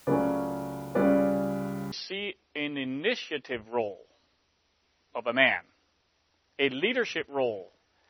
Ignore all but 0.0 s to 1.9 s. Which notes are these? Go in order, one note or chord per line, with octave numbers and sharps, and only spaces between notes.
C#2 C#3 F#3 A3 C#4 B4 D5
C#2 C#3 G3 C#4 B4 D5